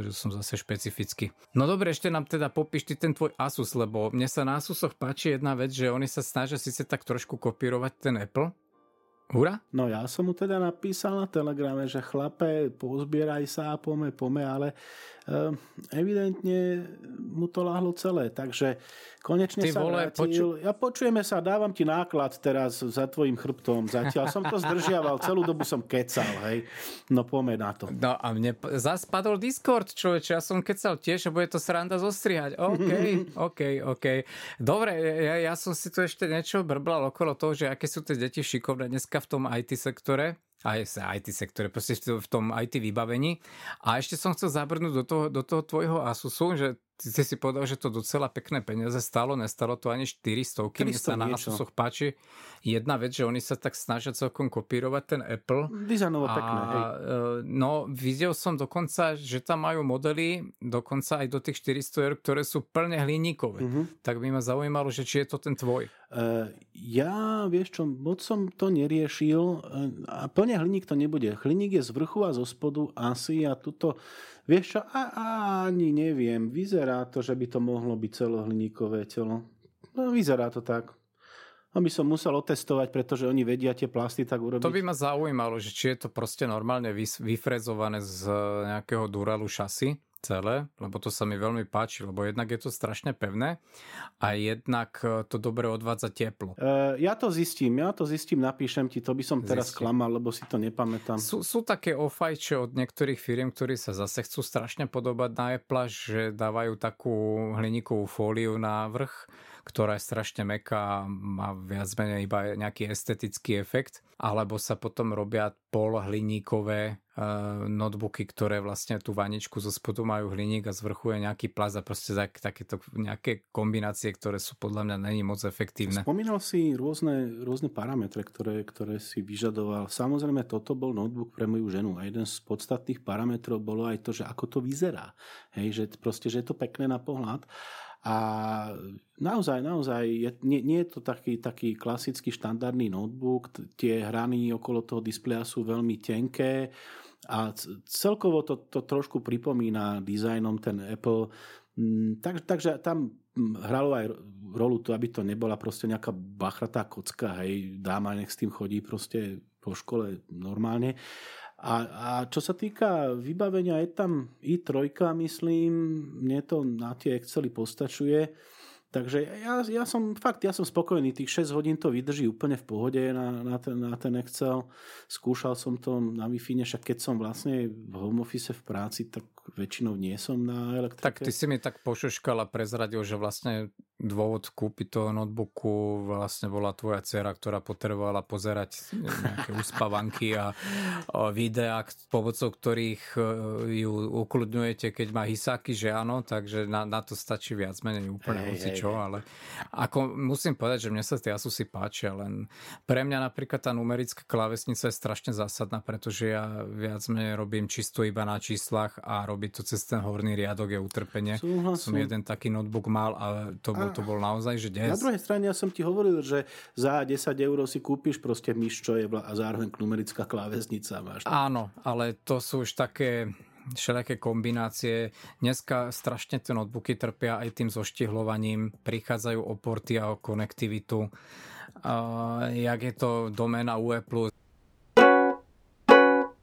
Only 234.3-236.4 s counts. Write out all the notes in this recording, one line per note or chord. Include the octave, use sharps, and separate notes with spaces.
C#4 F#4 B4
C#4 F#4 B4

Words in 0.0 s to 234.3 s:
že som zase špecifický. No dobre, ešte nám teda popíš ty ten tvoj Asus, lebo mne sa na Asusoch páči jedna vec, že oni sa snažia síce tak trošku kopírovať ten Apple, Hura? No ja som mu teda napísal na telegrame, že chlape, pozbieraj sa, pome, pome, ale uh, evidentne mu to láhlo celé, takže konečne Ty sa vole, vrátil. Poču... Ja počujeme sa, dávam ti náklad teraz za tvojim chrbtom. Zatiaľ som to zdržiaval, celú dobu som kecal, hej. No pome na to. No a mne zas padol Discord, človeče, ja som kecal tiež a bude to sranda zostrihať. OK, OK, OK. Dobre, ja, ja som si tu ešte niečo brblal okolo toho, že aké sú tie deti šikovné dneska v tom IT sektore, aj sa IT sektore, proste v tom IT vybavení. A ešte som chcel zabrnúť do toho, do toho tvojho Asusu, že ty si povedal, že to docela pekné peniaze stalo, nestalo to ani 400, kým sa na Asusoch páči jedna vec, že oni sa tak snažia celkom kopírovať ten Apple. Dizajnovo pekné, hej. E, no, videl som dokonca, že tam majú modely, dokonca aj do tých 400 eur, ktoré sú plne hliníkové. Uh-huh. Tak by ma zaujímalo, že či je to ten tvoj. Uh, ja, vieš čo, moc som to neriešil e, a plne hliník to nebude. Hliník je z vrchu a zo spodu asi a tuto Vieš čo, a, a, ani neviem. Vyzerá to, že by to mohlo byť celohliníkové telo. No, vyzerá to tak. No by som musel otestovať, pretože oni vedia tie plasty tak urobiť. To by ma zaujímalo, že či je to proste normálne vyfrezované z nejakého Duralu šasy celé, lebo to sa mi veľmi páči, lebo jednak je to strašne pevné a jednak e, to dobre odvádza teplo. Uh, ja to zistím, ja to zistím, napíšem ti, to by som teraz zistím. klamal, lebo si to nepamätám. Sú, sú také ofajče od niektorých firiem, ktorí sa zase chcú strašne podobať na Apple, že dávajú takú hliníkovú fóliu na vrch, ktorá je strašne meká a má viac menej iba nejaký estetický efekt, alebo sa potom robia polhliníkové uh, notebooky, ktoré vlastne tú vaničku zo spodu majú hliník a z je nejaký plast a proste tak, takéto nejaké kombinácie, ktoré sú podľa mňa není moc efektívne. Spomínal si rôzne, rôzne parametre, ktoré, ktoré si vyžadoval. Samozrejme, toto bol notebook pre moju ženu a jeden z podstatných parametrov bolo aj to, že ako to vyzerá. Hej, že proste, že je to pekné na pohľad. A naozaj, naozaj, je, nie, nie je to taký, taký klasický štandardný notebook, tie hrany okolo toho displeja sú veľmi tenké a celkovo to, to trošku pripomína dizajnom ten Apple. Mm, tak, takže tam mm, hralo aj rolu to, aby to nebola proste nejaká bachratá kocka, hej, dáma nech s tým chodí proste po škole normálne. A, a čo sa týka vybavenia, je tam i3, myslím, mne to na tie Excely postačuje. Takže ja, ja som fakt, ja som spokojný, tých 6 hodín to vydrží úplne v pohode na, na, ten, na ten Excel. Skúšal som to na wi však keď som vlastne v home office v práci, tak väčšinou nie som na elektrike. Tak ty si mi tak pošuškal a prezradil, že vlastne dôvod kúpiť toho notebooku vlastne bola tvoja dcera, ktorá potrebovala pozerať nejaké uspávanky a, a videá, pomocou ktorých e, ju ukludňujete, keď má hysáky, že áno, takže na, na to stačí viac menej úplne hey, čo, ale ako musím povedať, že mne sa tie Asusy páčia, len pre mňa napríklad tá numerická klávesnica je strašne zásadná, pretože ja viac menej robím čisto iba na číslach a robiť to cez ten horný riadok je utrpenie. Súhlasím. Som jeden taký notebook mal a to bol, to bol naozaj, že des. Na druhej strane ja som ti hovoril, že za 10 eur si kúpiš proste myš, čo je a zároveň numerická klávesnica máš. Áno, ale to sú už také všelijaké kombinácie. Dneska strašne tie notebooky trpia aj tým zoštihlovaním, prichádzajú o porty a o konektivitu. Jak je to doména u Apple,